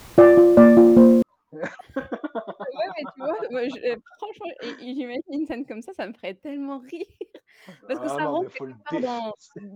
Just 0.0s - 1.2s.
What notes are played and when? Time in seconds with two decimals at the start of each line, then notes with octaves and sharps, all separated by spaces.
0.18 F4 D5
0.37 F4
0.57 A#3 D5
0.77 F4
0.97 A#3 C5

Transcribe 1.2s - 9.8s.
Ouais, mais tu vois, moi, je- euh, franchement, j'imagine une scène comme ça, ça me ferait tellement rire. Parce que Ah ça non, rentre le dans,